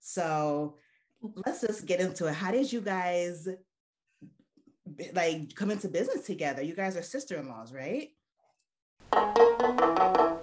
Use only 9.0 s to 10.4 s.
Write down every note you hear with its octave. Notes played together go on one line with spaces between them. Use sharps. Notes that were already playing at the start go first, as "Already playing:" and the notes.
G#3
A#3
B3
E3
F#3
E3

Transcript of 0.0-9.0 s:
So let's just get into it. How did you guys like come into business together? You guys are sister-in-laws, right?